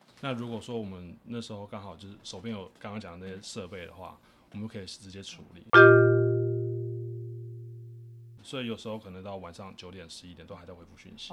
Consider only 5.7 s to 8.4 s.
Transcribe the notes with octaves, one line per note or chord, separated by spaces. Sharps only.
A#2 F4 G4 D#5 G6